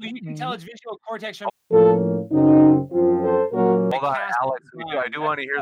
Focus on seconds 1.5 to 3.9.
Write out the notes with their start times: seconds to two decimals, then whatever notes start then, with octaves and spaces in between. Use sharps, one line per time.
1.71 A2 F3 A#3 C#4 F4 A4
2.32 F#2 C#3 F#3 C4 D#4
2.92 F#2 F3 C4 F4
3.22 A4 C5
3.52 A#2 F#3 A#3 C#4 F#4 A#4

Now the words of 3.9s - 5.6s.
Hold a on, cast. Alex. Do, I do want to hear